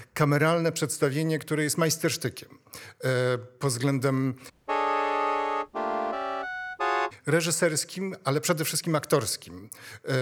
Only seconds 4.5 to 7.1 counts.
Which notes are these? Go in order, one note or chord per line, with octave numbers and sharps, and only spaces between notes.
D4 G#4 A4 C#5 D#5
A3 A#3 D4 F4 G4
C#4 G4 D5 E5
F#5
F4 F#4 G#4 C#5 A5 D#6